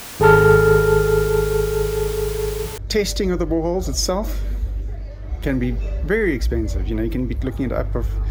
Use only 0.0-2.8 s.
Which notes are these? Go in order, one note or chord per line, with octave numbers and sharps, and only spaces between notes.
G#1 G#4 A4 A5 F6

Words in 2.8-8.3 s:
testing of the boreholes itself can be very expensive. You know, you can be looking at up of